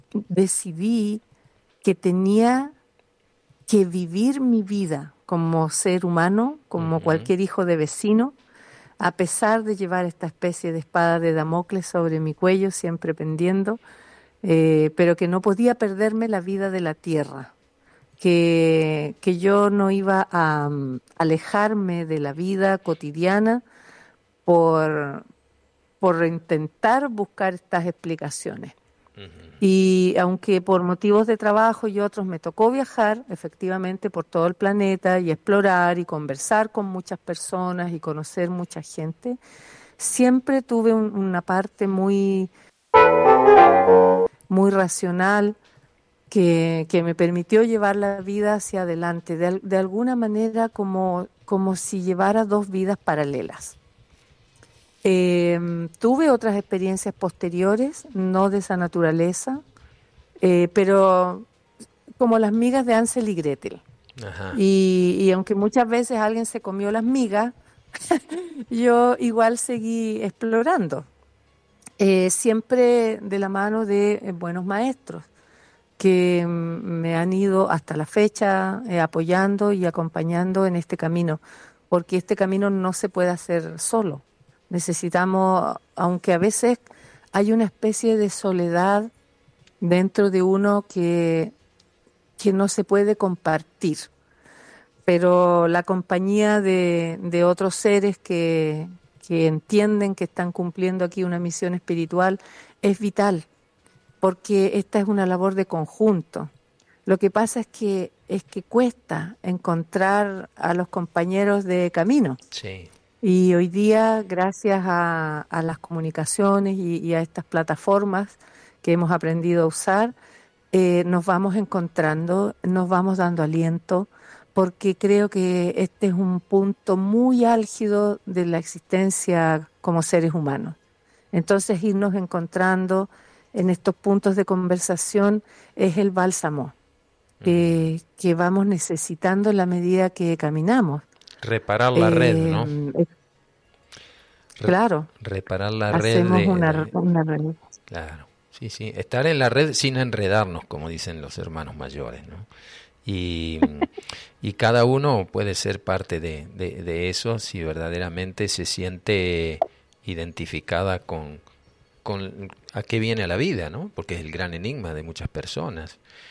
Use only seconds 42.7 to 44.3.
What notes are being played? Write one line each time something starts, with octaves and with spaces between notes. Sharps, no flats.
E2 A4 B4
C3 G4 A4
G#4
F#2 F4 G4
F#2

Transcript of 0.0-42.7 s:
decidí que tenía que vivir mi vida como ser humano, como cualquier hijo de vecino, a pesar de llevar esta especie de espada de Damocles sobre mi cuello, siempre pendiendo, eh, pero que no podía perderme la vida de la tierra, que, que yo no iba a um, alejarme de la vida cotidiana por, por intentar buscar estas explicaciones. Y aunque por motivos de trabajo y otros me tocó viajar efectivamente por todo el planeta y explorar y conversar con muchas personas y conocer mucha gente, siempre tuve una parte muy,